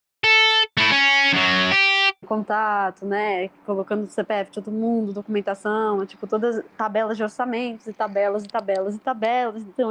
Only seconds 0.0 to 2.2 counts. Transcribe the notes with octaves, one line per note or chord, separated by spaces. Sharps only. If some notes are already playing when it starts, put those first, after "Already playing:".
A4
A3 E4
C#4
F#2 F#3
G4